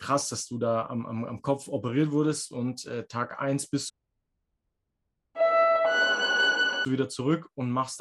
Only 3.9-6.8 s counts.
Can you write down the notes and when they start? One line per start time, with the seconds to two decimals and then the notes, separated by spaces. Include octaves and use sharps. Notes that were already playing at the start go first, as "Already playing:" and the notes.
5.38 E5
5.88 F#6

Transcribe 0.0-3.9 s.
krass, dass du da am, am, am Kopf operiert wurdest und äh, Tag eins bist